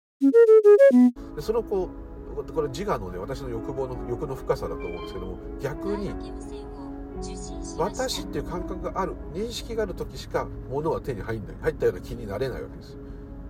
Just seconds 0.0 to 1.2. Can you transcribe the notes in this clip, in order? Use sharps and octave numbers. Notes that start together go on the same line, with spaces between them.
C#4
A#4
A4
G#4
C#5
B3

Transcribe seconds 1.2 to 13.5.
でそのこうこれ自我のね私の欲望の欲の深さだと思うんですけども逆に私っていう感覚がある認識がある時しか物は手に入んない入ったような気になれないわけです。